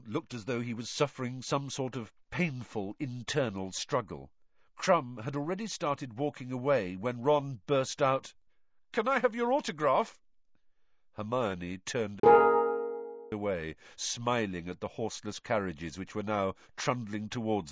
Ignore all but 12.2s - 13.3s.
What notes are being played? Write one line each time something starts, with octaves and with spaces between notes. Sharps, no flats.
G#4 A#4